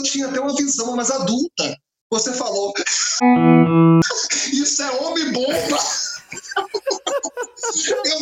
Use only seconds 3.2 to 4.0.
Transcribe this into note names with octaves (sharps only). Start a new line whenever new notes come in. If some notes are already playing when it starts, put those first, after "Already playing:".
Already playing: B3 G#5
E3
E3